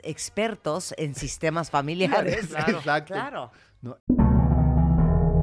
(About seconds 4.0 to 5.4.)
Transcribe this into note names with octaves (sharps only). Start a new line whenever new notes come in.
B3
C#2 B2 F#3 A3
E3
E3
D#3
E3
E1 D#2 C#3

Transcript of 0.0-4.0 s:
Expertos en sistemas familiares. Claro. Exacto. Claro. ¿no?